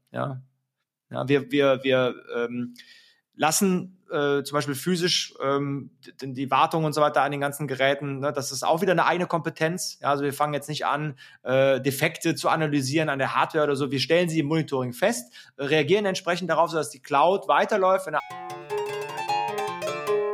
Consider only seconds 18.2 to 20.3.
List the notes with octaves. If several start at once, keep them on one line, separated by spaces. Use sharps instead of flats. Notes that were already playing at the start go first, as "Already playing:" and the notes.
Already playing: F#5 G#5
F3
D3
G#3 A5
A#5
A5
D3 A#5
A5
F3 A#5
G5 A5
D3 G#5 A#5
G#3
G5 A5
F3
D#5
D3 D5 E5
G#3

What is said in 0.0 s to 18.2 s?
Ja, ja wir wir wir ähm, lassen äh, zum Beispiel physisch ähm, die, Wartung und so weiter an den ganzen Geräten. Ne, das ist auch wieder eine eigene Kompetenz. Ja, also wir fangen jetzt nicht an, äh, Defekte zu analysieren an der Hardware oder so. Wir stellen sie im Monitoring fest, reagieren entsprechend darauf, sodass die Cloud weiterläuft, wenn da